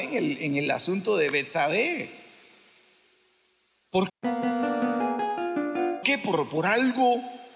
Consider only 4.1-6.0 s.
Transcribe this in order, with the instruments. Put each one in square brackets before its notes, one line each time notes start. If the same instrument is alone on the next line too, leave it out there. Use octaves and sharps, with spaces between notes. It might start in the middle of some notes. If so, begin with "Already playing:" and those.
[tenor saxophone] A#3 [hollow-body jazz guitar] B3
[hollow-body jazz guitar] B3
D4
B3
G#4
G#4
F4
D4
[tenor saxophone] B3 [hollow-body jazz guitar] F4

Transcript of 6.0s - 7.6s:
qué? Por, por algo